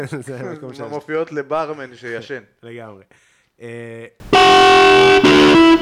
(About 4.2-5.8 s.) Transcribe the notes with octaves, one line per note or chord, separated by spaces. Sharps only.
G4 F#5
D4 F#4
E4